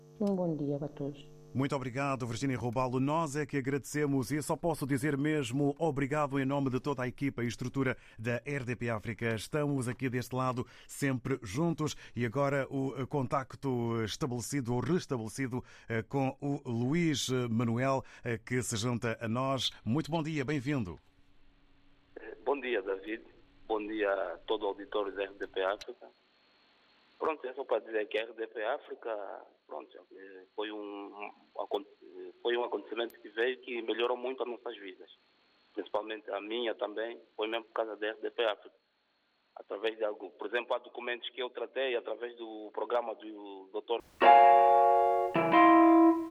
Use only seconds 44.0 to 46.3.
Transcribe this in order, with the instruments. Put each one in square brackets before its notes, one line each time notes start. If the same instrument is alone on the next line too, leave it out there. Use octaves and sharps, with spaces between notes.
[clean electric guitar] F#4 A#4 C#5 E5 F5 G#5
C#3 E3
E4 D#5 F5 C6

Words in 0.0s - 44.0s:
Um bom dia a todos. Muito obrigado, Virginia Robalo. Nós é que agradecemos e só posso dizer mesmo obrigado em nome de toda a equipa e estrutura da RDP África. Estamos aqui deste lado sempre juntos e agora o contacto estabelecido ou restabelecido eh, com o Luís Manuel, eh, que se junta a nós. Muito bom dia, bem-vindo. Bom dia, David. Bom dia a todo o auditório da RDP África. Pronto, é só para dizer que a RDP África pronto, foi um, foi um acontecimento que veio que melhorou muito as nossas vidas. Principalmente a minha também, foi mesmo por causa da RDP África. Através de algo, por exemplo, há documentos que eu tratei através do programa do Dr.